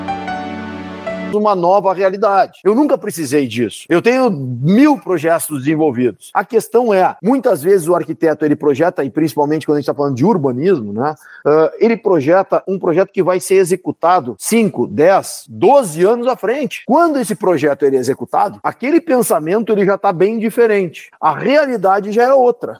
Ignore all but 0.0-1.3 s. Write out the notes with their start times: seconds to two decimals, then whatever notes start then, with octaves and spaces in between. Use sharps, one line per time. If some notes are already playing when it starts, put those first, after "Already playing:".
Already playing: F#2 F#3 A3 D4
0.08 G5
0.28 F#5
1.06 E5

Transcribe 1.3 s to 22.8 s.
uma nova realidade. Eu nunca precisei disso. Eu tenho mil projetos desenvolvidos. A questão é, muitas vezes o arquiteto ele projeta, e principalmente quando a gente está falando de urbanismo, né? Uh, ele projeta um projeto que vai ser executado 5, 10, 12 anos à frente. Quando esse projeto ele é executado, aquele pensamento ele já está bem diferente. A realidade já é outra.